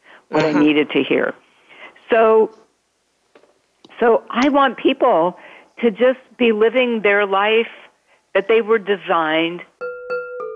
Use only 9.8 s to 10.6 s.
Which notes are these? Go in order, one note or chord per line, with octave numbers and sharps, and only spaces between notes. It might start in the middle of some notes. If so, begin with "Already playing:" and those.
B4
B4
A4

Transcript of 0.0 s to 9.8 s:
what I mm-hmm. needed to hear. So so I want people to just be living their life that they were designed